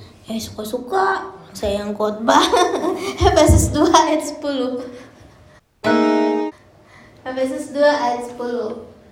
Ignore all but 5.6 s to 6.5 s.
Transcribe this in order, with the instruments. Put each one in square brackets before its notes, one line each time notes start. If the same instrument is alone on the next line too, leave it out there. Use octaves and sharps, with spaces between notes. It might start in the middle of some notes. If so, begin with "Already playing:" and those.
[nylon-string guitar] A3 A#3 [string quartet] D#4 [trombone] G#4 [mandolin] E5 F#6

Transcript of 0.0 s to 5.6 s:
Eh suka-suka saya yang khotbah. Efesus 2 ayat 10.